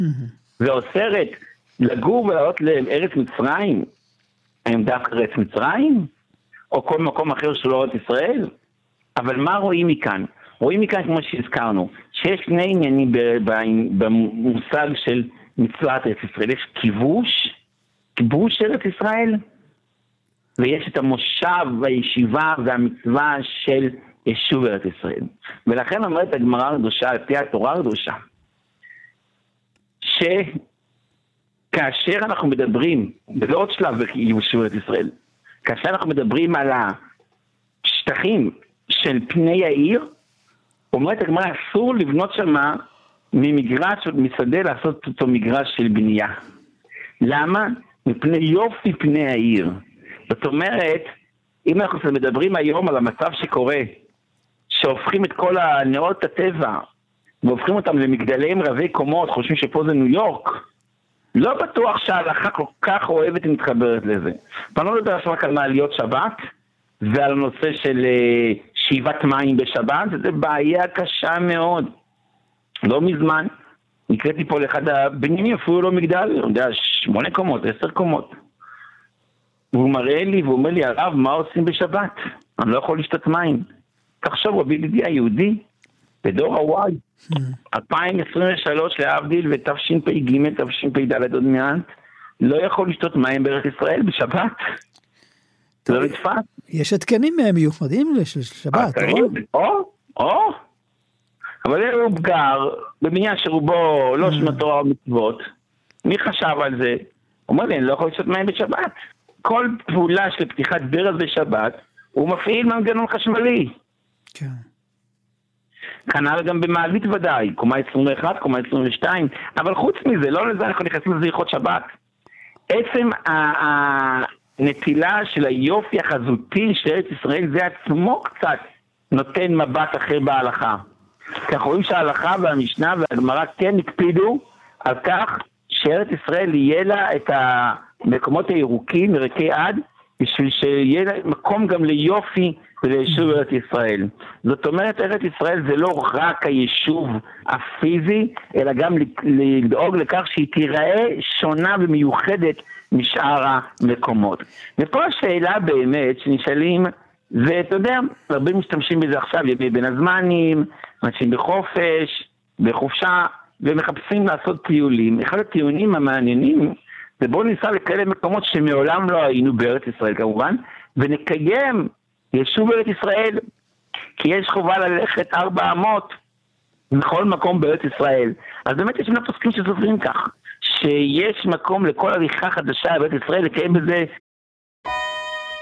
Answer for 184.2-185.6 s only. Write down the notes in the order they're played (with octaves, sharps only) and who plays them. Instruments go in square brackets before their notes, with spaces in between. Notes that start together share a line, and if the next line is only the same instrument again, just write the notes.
[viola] D#5 [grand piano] F#5 B5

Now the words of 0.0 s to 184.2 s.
ואוסרת לגור ולעלות לארץ מצרים, האם דווקא ארץ מצרים? או כל מקום אחר שלא ארץ ישראל? אבל מה רואים מכאן? רואים מכאן, כמו שהזכרנו, שיש שני עניינים במושג של מצוות ארץ ישראל. יש כיבוש, כיבוש ארץ ישראל, ויש את המושב והישיבה והמצווה של יישוב ארץ ישראל. ולכן אומרת הגמרא הקדושה, על פי התורה הקדושה, ש... כאשר אנחנו מדברים, וזה עוד שלב ביישוב ארץ ישראל, כאשר אנחנו מדברים על השטחים של פני העיר, אומרת הגמרא, אסור לבנות שמה ממגרש, משדה לעשות אותו מגרש של בנייה. למה? מפני יופי פני העיר. זאת אומרת, אם אנחנו מדברים היום על המצב שקורה, שהופכים את כל נאות הטבע והופכים אותם למגדלים רבי קומות, חושבים שפה זה ניו יורק, לא בטוח שההלכה כל כך אוהבת ומתחברת לזה. ואני לא מדבר עכשיו רק על מעליות שבת ועל הנושא של אה, שאיבת מים בשבת, זו בעיה קשה מאוד. לא מזמן, נקראתי פה לאחד הבניינים, אפילו לא מגדל, אני יודע, שמונה קומות, עשר קומות. והוא מראה לי והוא אומר לי, הרב, מה עושים בשבת? אני לא יכול לשתות מים. תחשוב, רבי ידידי היהודי, בדור ה-Y, 2023 להבדיל ותשפ"ג, תשפ"ד עוד מעט, לא יכול לשתות מים בארץ ישראל בשבת. לא נתפס. יש התקנים מיוחדים של שבת, או? או, אבל הוא גר בבניין שרובו לא שמע תורה ומצוות, מי חשב על זה? הוא אומר לי, אני לא יכול לשתות מים בשבת. כל פעולה של פתיחת ברז בשבת, הוא מפעיל מנגנון חשמלי. כן. כנ"ל גם במעלית ודאי, קומה 21, קומה 22, אבל חוץ מזה, לא לזה אנחנו נכנסים לזה הלכות שבת. עצם הנטילה של היופי החזותי של ארץ ישראל, זה עצמו קצת נותן מבט אחר בהלכה. כי אנחנו רואים שההלכה והמשנה והגמרא כן הקפידו על כך שארץ ישראל יהיה לה את המקומות הירוקים, ירקי עד, בשביל שיהיה מקום גם ליופי וליישוב ארץ ישראל. זאת אומרת, ארץ ישראל זה לא רק היישוב הפיזי, אלא גם לדאוג לכך שהיא תיראה שונה ומיוחדת משאר המקומות. ופה השאלה באמת שנשאלים, ואתה יודע, הרבה משתמשים בזה עכשיו, ימי בין הזמנים, אנשים בחופש, בחופשה, ומחפשים לעשות טיולים. אחד הטיולים המעניינים זה בואו ניסע לכאלה מקומות שמעולם לא היינו בארץ ישראל כמובן, ונקיים יישוב ארץ ישראל, כי יש חובה ללכת ארבע אמות בכל מקום בארץ ישראל. אז באמת יש לנו פוסקים שסופרים כך, שיש מקום לכל הליכה חדשה בארץ ישראל, לקיים בזה